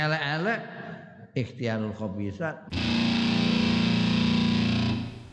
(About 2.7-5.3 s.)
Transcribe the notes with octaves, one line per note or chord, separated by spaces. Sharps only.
F2 A#2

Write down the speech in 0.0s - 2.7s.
elek-elek ikhtiarul khabisat